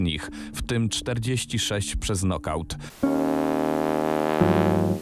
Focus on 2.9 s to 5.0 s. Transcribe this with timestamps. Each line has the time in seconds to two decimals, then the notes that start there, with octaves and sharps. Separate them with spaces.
3.03 D#2 C#4
4.41 G2 F3 F#3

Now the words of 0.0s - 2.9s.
nich, w tym 46 przez nokaut.